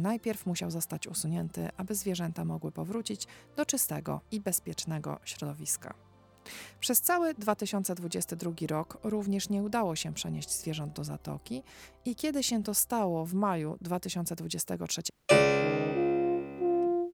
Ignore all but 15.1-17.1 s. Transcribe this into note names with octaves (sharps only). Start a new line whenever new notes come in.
C#2 D5
D#3
F4
F4